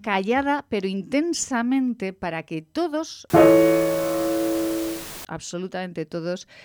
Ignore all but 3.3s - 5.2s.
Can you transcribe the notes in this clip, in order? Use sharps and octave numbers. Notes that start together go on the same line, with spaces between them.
E3 F4 A4 C#5 D#5